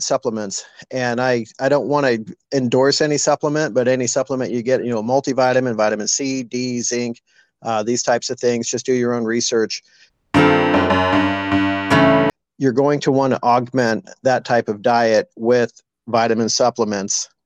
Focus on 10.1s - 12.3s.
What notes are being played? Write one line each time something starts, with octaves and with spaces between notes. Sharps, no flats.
G2 D#3 G3 C4 F4 A4
F#2
F#2
G2
G2
G2 C#3 E3 A3 C#4